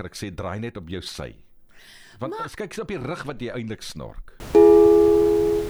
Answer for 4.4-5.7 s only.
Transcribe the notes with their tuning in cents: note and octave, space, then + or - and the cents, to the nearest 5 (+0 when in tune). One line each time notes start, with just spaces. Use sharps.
E4 +45 G#4 +10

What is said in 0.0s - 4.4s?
Ek sê draai net op jou sy. Want maar, as kyk op die rug wat jy eintlik snork.